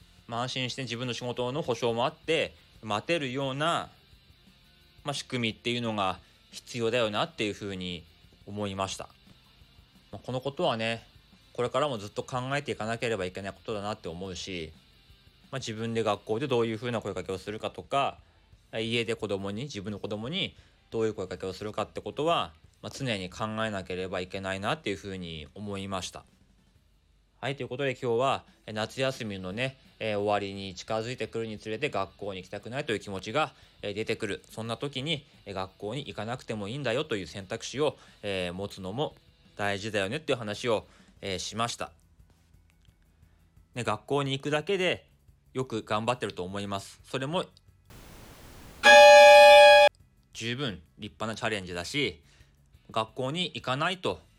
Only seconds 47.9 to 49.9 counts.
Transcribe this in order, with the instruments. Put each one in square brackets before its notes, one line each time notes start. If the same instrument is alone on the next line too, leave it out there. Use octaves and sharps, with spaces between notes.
[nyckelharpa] D5 G#5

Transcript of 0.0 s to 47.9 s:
まあ、安心して自分の仕事の保証もあって待てるような、まあ、仕組みっていうのが必要だよなっていうふうに思いました。まあ、このことはねこれからもずっと考えていかなければいけないことだなって思うし、まあ、自分で学校でどういうふうな声かけをするかとか家で子供に自分の子供にどういう声かけをするかってことは、まあ、常に考えなければいけないなっていうふうに思いました。はい、ということで今日は夏休みのね、えー、終わりに近づいてくるにつれて学校に行きたくないという気持ちが、え、出てくる。そんな時に、え、学校に行かなくてもいいんだよという選択肢を、え持つのも大事だよねっていう話を、えしました。ね、学校に行くだけでよく頑張ってると思います。それも